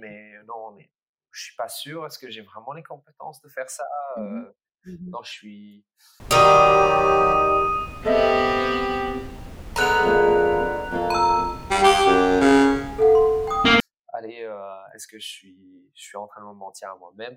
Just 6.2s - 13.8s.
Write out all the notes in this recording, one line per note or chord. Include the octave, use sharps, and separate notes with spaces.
D#3 F#3 G3 G4 D#6 D#7
B3 C4 G4 A4 D#5 E5
D3 G#3 B3 A#5 F#6 F7
F2 A#3
F2 A#3 A4
A#5 E6
G3
G4
F#2
C#3
A4 F5 F#5
C6
G5 D#6
A#3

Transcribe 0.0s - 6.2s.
mais non, mais je suis pas sûr. Est-ce que j'ai vraiment les compétences de faire ça? Mmh euh, mmh non, je suis,